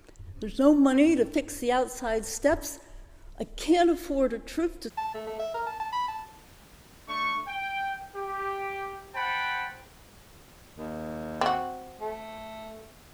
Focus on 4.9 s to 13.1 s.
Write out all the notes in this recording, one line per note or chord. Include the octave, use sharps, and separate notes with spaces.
A5
A3
A3
E5
A#4
A5
A5
B5
A5
A3 D4 C#6
G5
G4
C5 F#5 G5 A5 B5
D#2
C4 F#4
A3